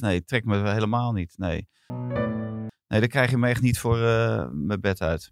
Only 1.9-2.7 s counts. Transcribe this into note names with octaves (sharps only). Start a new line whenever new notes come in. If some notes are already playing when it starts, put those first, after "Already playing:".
Already playing: B2 F#3
C#5
A2 B4 D5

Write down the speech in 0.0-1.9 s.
Nee, het trekt me helemaal niet. Nee.